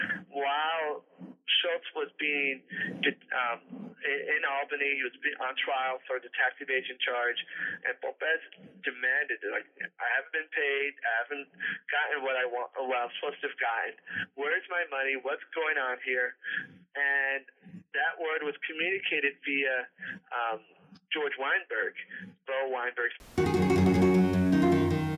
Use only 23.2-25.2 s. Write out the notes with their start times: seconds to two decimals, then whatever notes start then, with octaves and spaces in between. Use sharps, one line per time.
23.38 D#3 F#4
23.46 G#4
23.54 F#4
23.57 F#2
23.62 G#4
23.70 F#4
23.76 F#2 G#4
23.86 F#4
23.94 F#2 G#4
24.02 F#4
24.14 F#3
24.33 F#2
24.52 D#3 D#4
24.62 F4
24.72 D#3 D#4
24.90 D#3